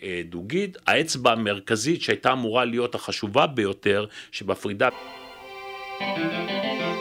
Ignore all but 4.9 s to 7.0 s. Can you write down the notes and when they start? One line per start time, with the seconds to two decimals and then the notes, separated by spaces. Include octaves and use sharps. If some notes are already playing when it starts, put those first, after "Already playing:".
Already playing: A3 C4 G4 B4 F5
5.37 G4 C5 G5
6.00 G3 B3
6.16 E3 G3
6.31 F3 A3
6.48 G3 B3
6.63 A3 C4 G4 C5 G5
6.79 F3 A3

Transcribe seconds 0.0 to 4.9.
אה, דוגיד, האצבע המרכזית שהייתה אמורה להיות החשובה ביותר, שבפרידה